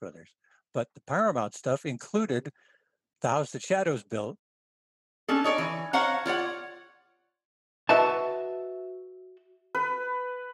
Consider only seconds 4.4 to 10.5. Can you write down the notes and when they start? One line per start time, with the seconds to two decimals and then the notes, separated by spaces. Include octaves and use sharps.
5.28 C#4 D4 A4
5.44 D#4 C#5 D5
5.58 E3
5.93 C5 C#5 F5 F#5 A#5
6.26 F4 C#5 D5 F#5
7.89 F#4 B4 D#5 E5 F#5 A5
9.75 B4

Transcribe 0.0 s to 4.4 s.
Brothers, but the Paramount stuff included the house that Shadows built,